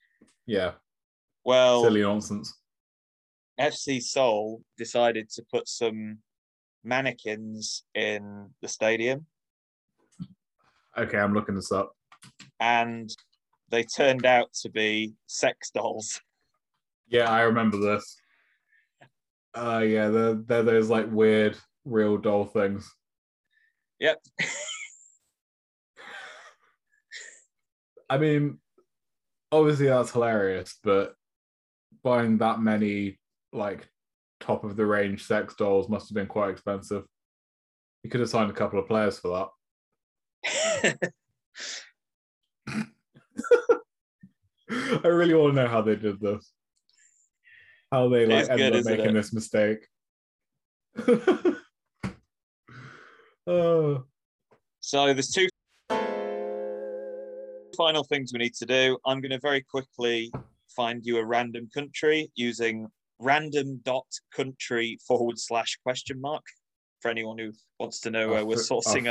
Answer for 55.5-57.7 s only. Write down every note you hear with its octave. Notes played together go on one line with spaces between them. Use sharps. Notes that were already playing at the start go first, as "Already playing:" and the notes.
G#3 A3 B3 F4 A4 C5 E5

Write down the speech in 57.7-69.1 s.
final things we need to do. I'm going to very quickly find you a random country using random dot country forward slash question mark for anyone who wants to know where our we're sourcing